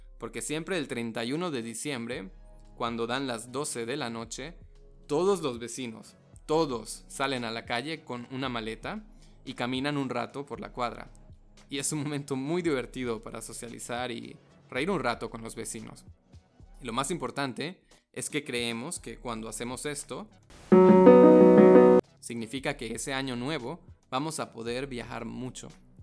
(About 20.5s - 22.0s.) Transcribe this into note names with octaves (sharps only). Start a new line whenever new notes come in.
F#3
F#3
B3
D#4
F#3
F#3
B3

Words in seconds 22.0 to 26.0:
significa que ese año nuevo vamos a poder viajar mucho.